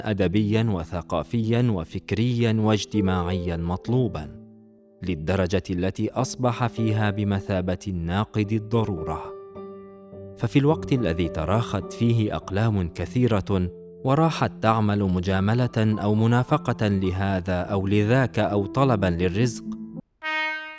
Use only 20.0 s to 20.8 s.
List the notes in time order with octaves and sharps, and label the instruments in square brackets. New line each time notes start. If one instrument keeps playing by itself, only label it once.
[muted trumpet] D#4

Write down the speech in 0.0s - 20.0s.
ادبيا وثقافيا وفكريا واجتماعيا مطلوبا للدرجة التي أصبح فيها بمثابة الناقد الضرورة. ففي الوقت الذي تراخت فيه أقلام كثيرة وراحت تعمل مجاملة أو منافقة لهذا أو لذاك أو طلبا للرزق.